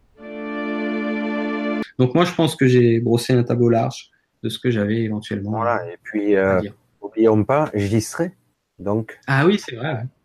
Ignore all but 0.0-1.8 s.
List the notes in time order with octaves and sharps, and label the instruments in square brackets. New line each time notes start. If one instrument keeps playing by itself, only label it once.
[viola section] A3 D4 F4 D5